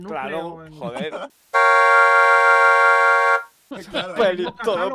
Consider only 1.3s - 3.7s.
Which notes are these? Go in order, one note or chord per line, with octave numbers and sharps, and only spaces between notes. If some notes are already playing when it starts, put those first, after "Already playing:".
A#4 C#5 F5 G5